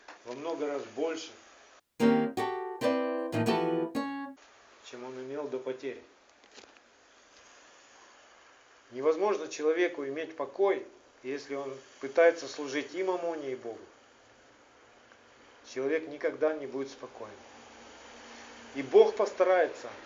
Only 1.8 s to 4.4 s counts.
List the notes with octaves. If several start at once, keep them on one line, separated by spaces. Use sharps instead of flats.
D#3 A#3 C4 C#4 G4
F#4 G4 A4
C4 E4 B4 C5 D5
A2 E3 F3 A#3 D#4
E3 F3 B3 F#4 G4 A4
C#4 C#5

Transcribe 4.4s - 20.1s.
чем он имел до потери. Невозможно человеку иметь покой, если он пытается служить и мамоне, и Богу. Человек никогда не будет спокоен. И Бог постарается,